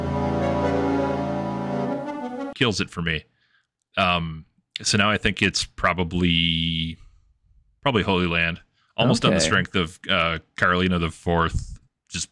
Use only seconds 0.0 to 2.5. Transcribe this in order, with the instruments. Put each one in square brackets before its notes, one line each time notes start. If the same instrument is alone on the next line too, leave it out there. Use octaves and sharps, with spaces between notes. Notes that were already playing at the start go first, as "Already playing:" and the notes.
Already playing: [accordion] E2 C#3 G3
C#5
B4
C#4
B3
C#4
D4
B3
C#4